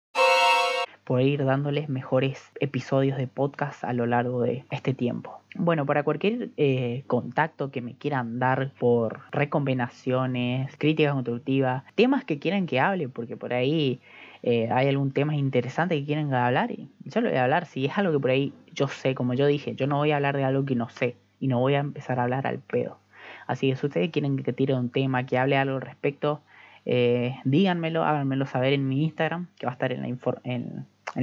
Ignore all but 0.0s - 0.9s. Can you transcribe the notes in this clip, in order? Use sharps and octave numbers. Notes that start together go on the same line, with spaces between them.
B4 C5 F5 A#5 C#6 E6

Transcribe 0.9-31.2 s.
por ir dándoles mejores episodios de podcast a lo largo de este tiempo. Bueno, para cualquier eh, contacto que me quieran dar por recombinaciones, críticas constructivas, temas que quieran que hable, porque por ahí eh, hay algún tema interesante que quieren hablar, y yo lo voy a hablar. Si es algo que por ahí yo sé, como yo dije, yo no voy a hablar de algo que no sé y no voy a empezar a hablar al pedo. Así que si ustedes quieren que tire un tema, que hable algo al respecto, eh, díganmelo, háganmelo saber en mi Instagram, que va a estar en la, en, en